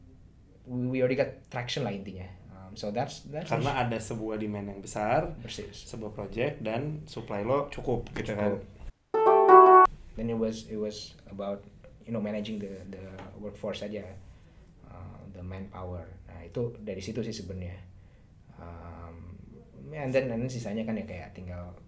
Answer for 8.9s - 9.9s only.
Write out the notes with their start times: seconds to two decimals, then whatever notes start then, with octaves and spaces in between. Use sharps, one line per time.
9.14 A4
9.26 A3 G4
9.48 E4 F#4
9.66 F#4